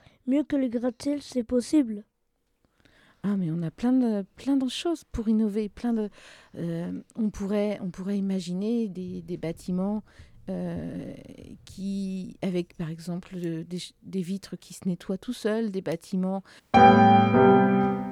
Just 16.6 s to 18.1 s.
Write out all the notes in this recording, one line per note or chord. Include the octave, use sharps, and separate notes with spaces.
A2 G3 B3 G5
C3 G3 B3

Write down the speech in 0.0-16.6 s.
mieux que les gratte-ciel C'est possible. Ah, mais on a plein de, plein de choses pour innover. Plein de, euh, on, pourrait, on pourrait imaginer des, des bâtiments euh, qui, avec par exemple des, vitres qui se nettoient tout seuls, des bâtiments